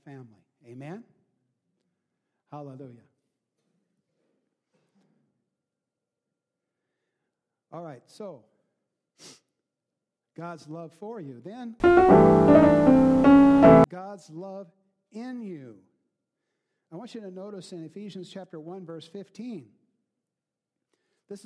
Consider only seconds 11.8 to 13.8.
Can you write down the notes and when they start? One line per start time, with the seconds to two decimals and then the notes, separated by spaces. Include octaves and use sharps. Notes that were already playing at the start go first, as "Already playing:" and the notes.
11.84 F4
11.97 F#4
12.08 G2 E3 A3 G4
12.48 D4
12.55 D#4
12.63 D4
12.87 C4
13.24 C#4
13.63 C3 E3 A3 E4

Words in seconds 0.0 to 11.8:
family. Amen? Hallelujah. All right, so God's love for you. Then